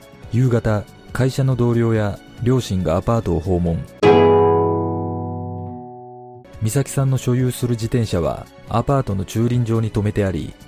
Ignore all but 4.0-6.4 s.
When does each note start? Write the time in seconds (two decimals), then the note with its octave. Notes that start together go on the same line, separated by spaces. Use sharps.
4.03 G2 B2 E3 B3 E4 G#4